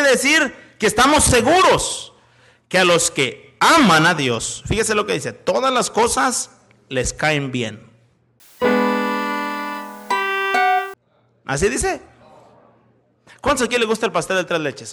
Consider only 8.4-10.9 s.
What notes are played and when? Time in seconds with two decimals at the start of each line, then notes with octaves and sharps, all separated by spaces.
8.62 G#3 B3 D4 B5
10.10 G4 B5
10.54 F#5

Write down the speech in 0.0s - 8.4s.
decir que estamos seguros que a los que aman a Dios, fíjese lo que dice, todas las cosas les caen bien.